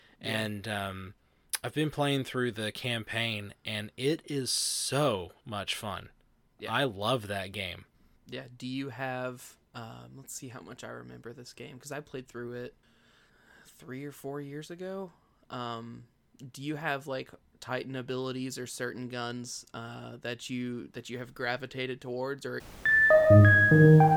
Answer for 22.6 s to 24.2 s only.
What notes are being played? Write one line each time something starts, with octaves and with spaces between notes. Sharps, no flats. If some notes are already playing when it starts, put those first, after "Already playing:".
A6
D#5
G#2
G#6
D#3
G5